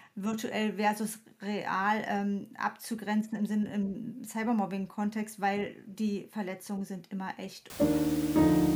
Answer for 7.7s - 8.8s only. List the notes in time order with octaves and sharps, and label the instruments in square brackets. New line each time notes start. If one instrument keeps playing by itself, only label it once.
[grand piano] D#2 D#3 D4
D2 D3 F3 D#4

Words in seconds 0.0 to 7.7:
virtuell versus real ähm, abzugrenzen im Sinne im Cybermobbing-Kontext, weil die Verletzungen sind immer echt